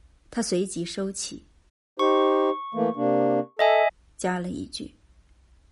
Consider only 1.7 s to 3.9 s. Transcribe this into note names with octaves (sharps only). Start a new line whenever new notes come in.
D#4 G4 C5 C#6
E3 A3 A#3
C3 A#3 D4
A4 D#5 E5 G#5